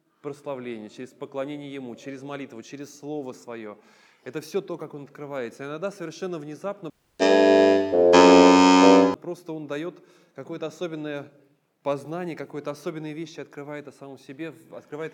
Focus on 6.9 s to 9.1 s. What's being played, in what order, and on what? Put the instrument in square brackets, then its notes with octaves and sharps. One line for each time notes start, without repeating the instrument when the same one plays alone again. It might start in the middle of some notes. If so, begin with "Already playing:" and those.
[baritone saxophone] G2 [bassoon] A3
[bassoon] F2
[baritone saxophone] F#2
[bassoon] G2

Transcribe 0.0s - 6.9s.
прославление, через поклонение Ему, через молитву, через Слово Свое. Это все то, как Он открывается. иногда совершенно внезапно